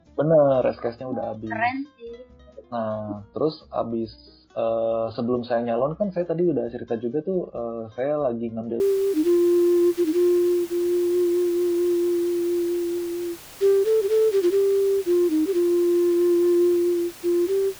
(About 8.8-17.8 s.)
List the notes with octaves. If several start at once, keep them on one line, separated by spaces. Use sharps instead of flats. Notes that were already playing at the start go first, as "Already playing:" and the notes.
Already playing: G4
D#4
F4
F4
D#4
F4
F4
G4
A4
G4
A4
G4
F4
G4
F4
D#4
G4
F4
F4
G4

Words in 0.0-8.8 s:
Bener, SKS-nya udah habis. Keren sih. Nah, terus habis uh, sebelum saya nyalon kan saya tadi udah cerita juga tuh uh, saya lagi ngambil